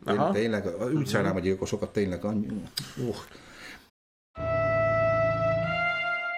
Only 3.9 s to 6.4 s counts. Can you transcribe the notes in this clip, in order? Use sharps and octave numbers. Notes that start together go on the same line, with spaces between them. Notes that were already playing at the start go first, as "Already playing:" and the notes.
A1 E2 D3 E5
F5